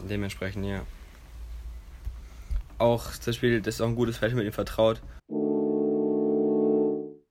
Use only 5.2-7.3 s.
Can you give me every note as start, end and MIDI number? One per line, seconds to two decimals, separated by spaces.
5.32 7.17 51
5.32 7.17 57
5.32 7.17 62
5.32 7.17 66
5.32 7.17 69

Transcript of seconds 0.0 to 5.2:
Dementsprechend, ja. Auch zum Beispiel, das ist auch ein gutes Beispiel mit dem Vertraut.